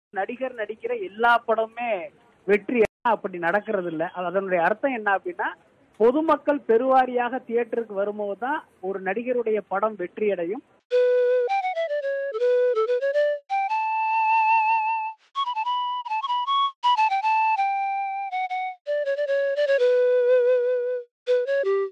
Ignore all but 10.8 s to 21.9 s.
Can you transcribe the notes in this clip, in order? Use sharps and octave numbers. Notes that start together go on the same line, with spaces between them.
B4
G5
F#5
E5
D5
C#5
A4
B4
A4
B4
C#5
D5
G5
A5
C#6
B5
A5
B5
B5
A5
C#6
B5
C#6
B5
A5
G5
A5
G5
F#5
F#5
D5
C#5
D5
C#5
D5
C#5
B4
B4
C#5
G4